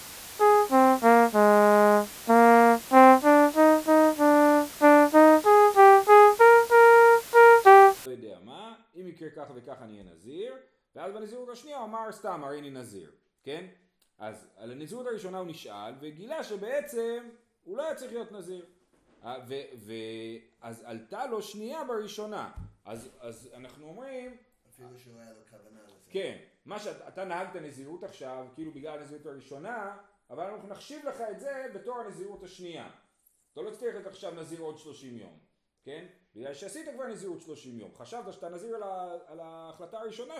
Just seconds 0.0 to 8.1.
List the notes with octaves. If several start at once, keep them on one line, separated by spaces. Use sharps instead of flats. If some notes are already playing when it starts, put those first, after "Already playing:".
G#4
C4
A#3
G#3
A#3
C4
D4
D#4
D#4
D4
D4
D#4
G#4
G4
G#4
A#4
A#4
A#4
G4